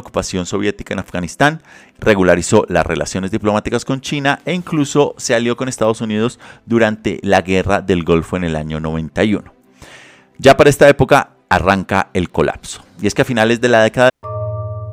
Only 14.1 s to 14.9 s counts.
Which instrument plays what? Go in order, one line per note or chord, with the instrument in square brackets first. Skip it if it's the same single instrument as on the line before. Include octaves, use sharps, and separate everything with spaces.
[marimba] F#2 A2 D#5 D6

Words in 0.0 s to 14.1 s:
ocupación soviética en Afganistán, regularizó las relaciones diplomáticas con China e incluso se alió con Estados Unidos durante la guerra del Golfo en el año 91. Ya para esta época arranca el colapso. Y es que a finales de la década